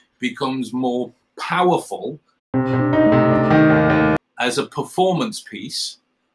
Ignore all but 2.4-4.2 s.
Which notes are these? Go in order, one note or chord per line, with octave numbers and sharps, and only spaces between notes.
C3 C4
C3
D4
D#4
A3
C3
D4
D#3
D#2
D#2